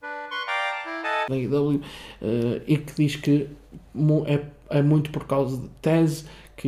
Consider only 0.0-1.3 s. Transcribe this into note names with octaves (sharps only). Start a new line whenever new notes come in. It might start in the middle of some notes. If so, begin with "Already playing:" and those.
D4 B4
B4 C6 C#6
D5 F5 G5 A#5 D6
A5
E4
A4 D#5 F#5 G#5 A5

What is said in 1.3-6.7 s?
na IW eh, e que diz que é, é muito por causa de Taz que